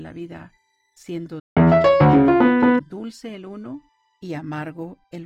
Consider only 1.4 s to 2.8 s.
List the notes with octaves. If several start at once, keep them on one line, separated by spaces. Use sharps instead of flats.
E2
E5
C#5
D2
C#3
F4
B3
B3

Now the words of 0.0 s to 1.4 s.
la vida, siendo